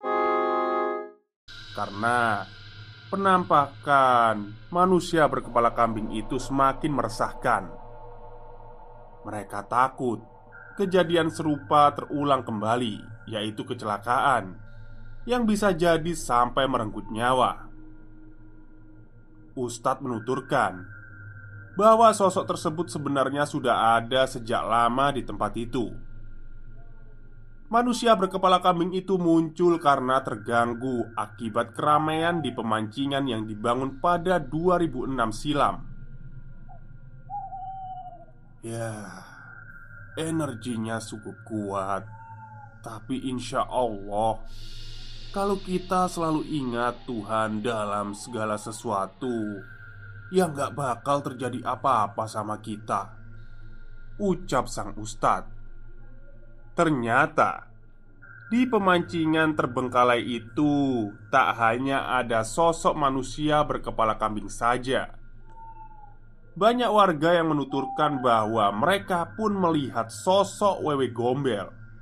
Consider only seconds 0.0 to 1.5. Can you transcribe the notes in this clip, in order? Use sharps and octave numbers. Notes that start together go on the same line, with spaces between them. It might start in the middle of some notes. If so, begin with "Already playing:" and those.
G#3 C4 F4 F#4 G#4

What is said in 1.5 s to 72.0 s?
Karena Penampakan manusia berkepala kambing itu semakin meresahkan Mereka takut Kejadian serupa terulang kembali Yaitu kecelakaan Yang bisa jadi sampai merenggut nyawa Ustadz menuturkan bahwa sosok tersebut sebenarnya sudah ada sejak lama di tempat itu. Manusia berkepala kambing itu muncul karena terganggu akibat keramaian di pemancingan yang dibangun pada 2006 silam. Ya, energinya cukup kuat, tapi insya Allah kalau kita selalu ingat Tuhan dalam segala sesuatu yang gak bakal terjadi apa-apa sama kita Ucap sang ustadz Ternyata Di pemancingan terbengkalai itu Tak hanya ada sosok manusia berkepala kambing saja. Banyak warga yang menuturkan bahwa mereka pun melihat sosok wewe gombel